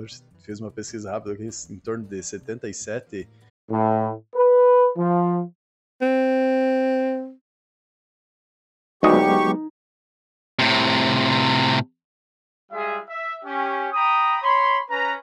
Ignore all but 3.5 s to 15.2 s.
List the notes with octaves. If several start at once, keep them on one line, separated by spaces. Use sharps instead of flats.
A2
B4
F3
C4
D2 F#3 G#3 B3 D#4 G4 D#5 C#6
A2 C3
G3 G#3 F4 G#4 D#5 E5
E5
C#4 G4
G5 A#5 B5 D#6
C#5 B5 C6
C#4 B4 A#5